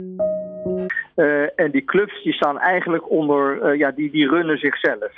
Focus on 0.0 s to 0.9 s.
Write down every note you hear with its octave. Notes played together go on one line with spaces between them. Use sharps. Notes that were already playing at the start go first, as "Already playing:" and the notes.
Already playing: F#3
D#5
F#3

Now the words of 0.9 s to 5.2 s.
Uh, en die clubs die staan eigenlijk onder, ja, die, die runnen zichzelf.